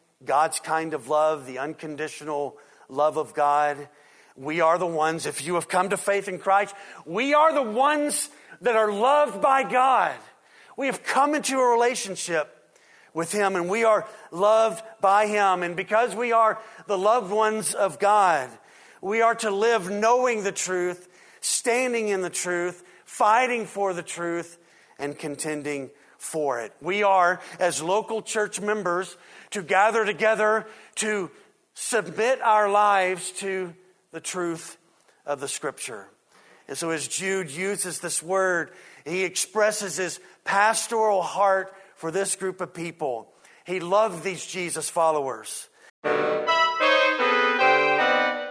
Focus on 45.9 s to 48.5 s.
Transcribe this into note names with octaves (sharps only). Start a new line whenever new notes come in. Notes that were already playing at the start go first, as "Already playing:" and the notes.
B2 D3 D#3 F#3 G3 A3
E5 B5
D#4 C5 C#5
B3 C4 G#4 A4 B4
D3 G4 C5 G5
B3 C4 D#4 B4 D5 F#5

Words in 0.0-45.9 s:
God's kind of love, the unconditional love of God. We are the ones, if you have come to faith in Christ, we are the ones that are loved by God. We have come into a relationship with Him and we are loved by Him. And because we are the loved ones of God, we are to live knowing the truth, standing in the truth, fighting for the truth, and contending for it. We are, as local church members, to gather together to submit our lives to the truth of the scripture. And so, as Jude uses this word, he expresses his pastoral heart for this group of people. He loved these Jesus followers.